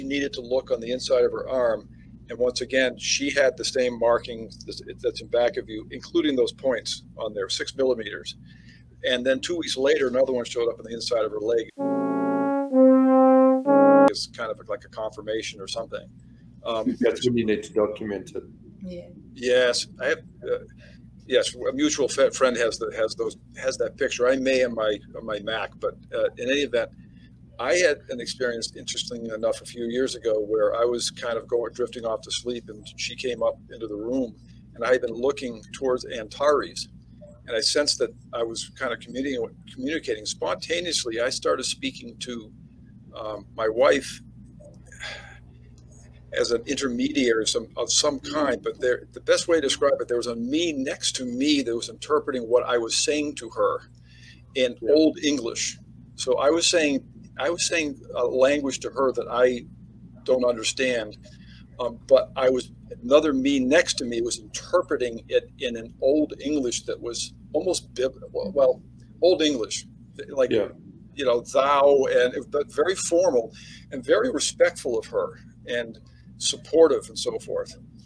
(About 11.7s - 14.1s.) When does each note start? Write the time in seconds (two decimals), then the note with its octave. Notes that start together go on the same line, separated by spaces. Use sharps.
11.80 C3 F#3 A3 C#4
12.73 C4
13.66 D#3 G#3 C4 C#4